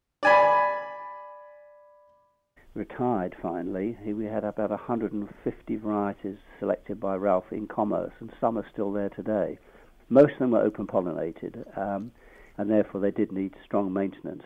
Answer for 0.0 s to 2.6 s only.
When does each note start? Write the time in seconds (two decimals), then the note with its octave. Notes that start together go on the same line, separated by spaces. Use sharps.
0.23 D5 G#5 B5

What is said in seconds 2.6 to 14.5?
retired finally, he, we had about 150 varieties selected by Ralph in commerce, and some are still there today. Most of them were open pollinated, um, and therefore they did need strong maintenance.